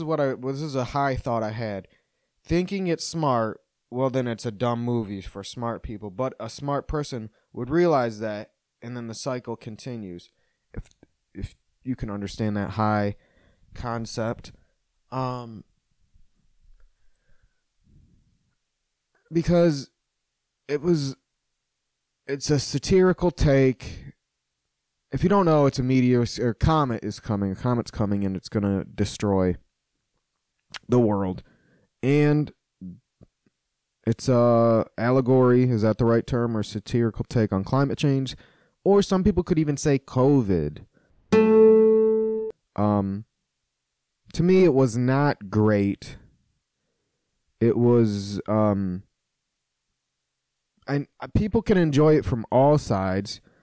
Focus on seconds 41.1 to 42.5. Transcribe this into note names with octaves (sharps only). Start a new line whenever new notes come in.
A3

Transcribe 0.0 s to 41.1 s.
what I. This is a high thought I had. Thinking it's smart, well then it's a dumb movie for smart people. But a smart person would realize that, and then the cycle continues. You can understand that high concept, um, because it was it's a satirical take. If you don't know, it's a meteor or comet is coming. A comet's coming and it's going to destroy the world. And it's a allegory, is that the right term or satirical take on climate change? Or some people could even say COVID.